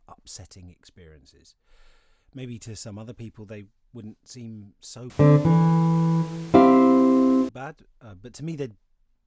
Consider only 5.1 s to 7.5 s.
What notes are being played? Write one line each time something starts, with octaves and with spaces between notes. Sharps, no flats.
D3 C4
E3
C4 E4 G4 F5